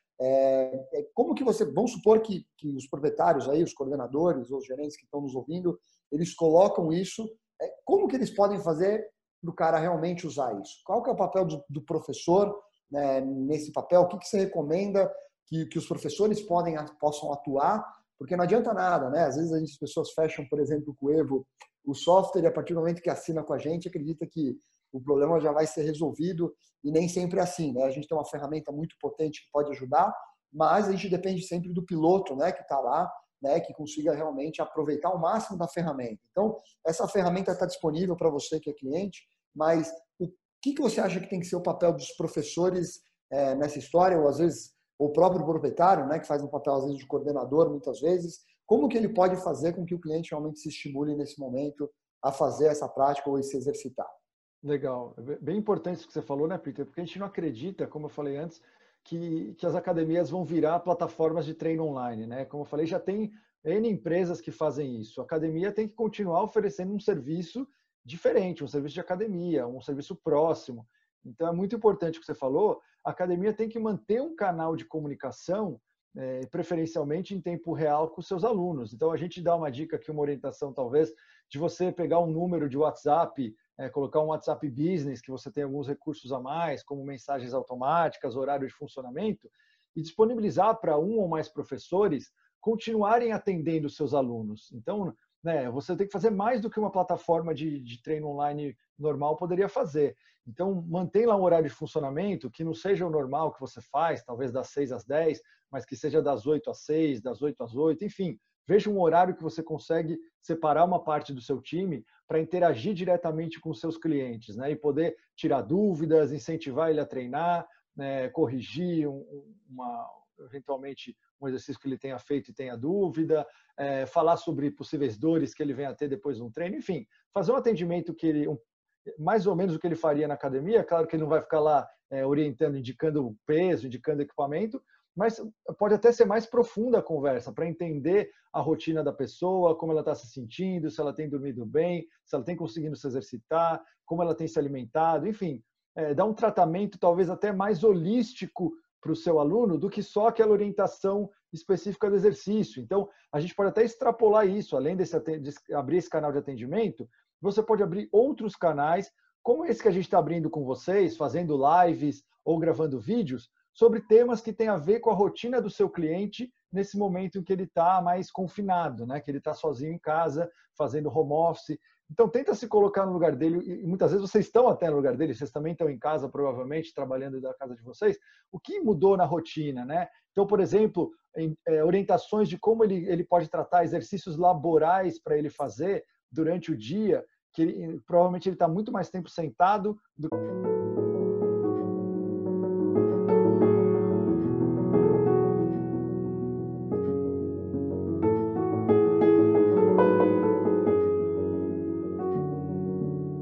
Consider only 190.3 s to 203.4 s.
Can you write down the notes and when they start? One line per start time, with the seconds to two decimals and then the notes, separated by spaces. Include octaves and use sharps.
190.31 A2 B4
190.48 F#3
190.64 F#3 A4
190.81 A2
190.97 A2 G#4
191.14 F#3
191.20 G#4
191.30 F#3
191.41 G#4
191.47 A2
191.63 G#2 F#4
191.80 F#3
191.97 F#3
192.13 G#2
192.29 G#2
192.46 F#3
192.63 F#3
192.79 G#2
192.95 A2 G#4
193.12 F#3
193.28 F#3 A4
193.45 A2
193.61 A2 G#4
193.77 F#3
193.94 F#3
194.10 A2
194.27 E2
194.44 B2
194.60 E2
194.77 F#3
194.93 E2 G#4
195.02 A4
195.10 B2 G#4
195.26 E2 F#4
195.43 F#3
195.59 E2
195.75 B2
195.93 E2
196.08 F#3
196.24 E2
196.41 B2
196.58 E2
196.74 F#3
196.91 F#2 G#4
197.07 C#3
197.24 F#2
197.40 E3
197.57 F#2
197.73 C#3
197.90 F#2
198.07 E3
198.22 A2 A4
198.39 E3
198.55 E3 F#4
198.72 A2
198.89 A2 G#4
199.05 E3
199.21 E3 G#4
199.38 A2
199.55 G#2 G#4
199.71 F#3
199.77 A4
199.88 F#3
199.98 B4
200.04 G#2
200.20 G#2 B4
200.37 F#3
200.43 A4
200.54 F#3
200.65 G#4
200.71 G#2
200.87 F#2 G#4
201.04 E3
201.19 E3
201.37 F#2
201.52 F#2
201.69 E3
201.86 E3
202.03 F#2
202.18 F#2 F#4
202.35 D3
202.51 F#2
202.69 F#3
202.85 F#2
203.01 D3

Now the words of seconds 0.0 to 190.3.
É, é, como que você, vamos supor que, que os proprietários aí, os coordenadores, os gerentes que estão nos ouvindo, eles colocam isso, é, como que eles podem fazer para o cara realmente usar isso? Qual que é o papel do, do professor né, nesse papel? O que, que você recomenda que, que os professores podem, possam atuar? Porque não adianta nada, né? Às vezes as pessoas fecham, por exemplo, com o Evo, o software, e a partir do momento que assina com a gente, acredita que o problema já vai ser resolvido e nem sempre é assim, né? A gente tem uma ferramenta muito potente que pode ajudar, mas a gente depende sempre do piloto, né, que está lá, né, que consiga realmente aproveitar o máximo da ferramenta. Então, essa ferramenta está disponível para você que é cliente, mas que, que você acha que tem que ser o papel dos professores é, nessa história, ou às vezes o próprio proprietário, né, que faz um papel às vezes de coordenador, muitas vezes, como que ele pode fazer com que o cliente realmente se estimule nesse momento a fazer essa prática ou se exercitar? Legal. É bem importante isso que você falou, né, Peter? Porque a gente não acredita, como eu falei antes, que, que as academias vão virar plataformas de treino online, né? Como eu falei, já tem N empresas que fazem isso. A academia tem que continuar oferecendo um serviço diferente, um serviço de academia, um serviço próximo. Então é muito importante o que você falou. A academia tem que manter um canal de comunicação, é, preferencialmente em tempo real, com seus alunos. Então a gente dá uma dica aqui, uma orientação talvez, de você pegar um número de WhatsApp é, colocar um WhatsApp Business, que você tem alguns recursos a mais, como mensagens automáticas, horário de funcionamento, e disponibilizar para um ou mais professores continuarem atendendo seus alunos. Então, né, você tem que fazer mais do que uma plataforma de, de treino online normal poderia fazer. Então, mantém lá um horário de funcionamento que não seja o normal que você faz, talvez das 6 às 10, mas que seja das 8 às 6, das 8 às 8, enfim, Veja um horário que você consegue separar uma parte do seu time para interagir diretamente com seus clientes, né? E poder tirar dúvidas, incentivar ele a treinar, né? corrigir um, uma, eventualmente um exercício que ele tenha feito e tenha dúvida, é, falar sobre possíveis dores que ele venha a ter depois de um treino, enfim, fazer um atendimento que ele, um, mais ou menos o que ele faria na academia. Claro que ele não vai ficar lá é, orientando, indicando peso, indicando equipamento, mas pode até ser mais profunda a conversa para entender a rotina da pessoa, como ela está se sentindo, se ela tem dormido bem, se ela tem conseguido se exercitar, como ela tem se alimentado, enfim, é, dar um tratamento talvez até mais holístico para o seu aluno do que só aquela orientação específica do exercício. Então, a gente pode até extrapolar isso, além desse, de abrir esse canal de atendimento, você pode abrir outros canais, como esse que a gente está abrindo com vocês, fazendo lives ou gravando vídeos, sobre temas que têm a ver com a rotina do seu cliente nesse momento em que ele está mais confinado, né? que ele está sozinho em casa, fazendo home office. Então, tenta se colocar no lugar dele, e muitas vezes vocês estão até no lugar dele, vocês também estão em casa, provavelmente, trabalhando da casa de vocês. O que mudou na rotina, né? Então, por exemplo, em, é, orientações de como ele, ele pode tratar exercícios laborais para ele fazer durante o dia, que ele, provavelmente ele está muito mais tempo sentado do